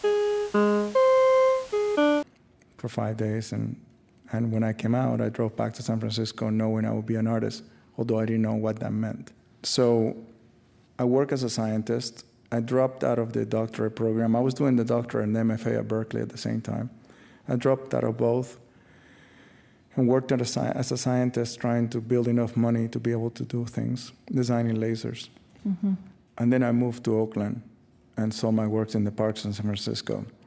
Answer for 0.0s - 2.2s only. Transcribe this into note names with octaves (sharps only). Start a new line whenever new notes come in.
G#4
G#3
C5
G#4
D4